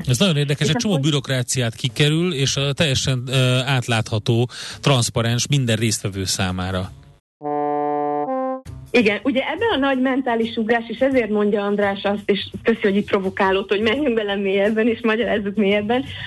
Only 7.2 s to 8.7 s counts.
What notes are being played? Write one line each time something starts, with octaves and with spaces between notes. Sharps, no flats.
D3
C4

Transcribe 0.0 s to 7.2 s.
Ez nagyon érdekes, egy csomó bürokráciát kikerül, és teljesen uh, átlátható, transzparens minden résztvevő számára.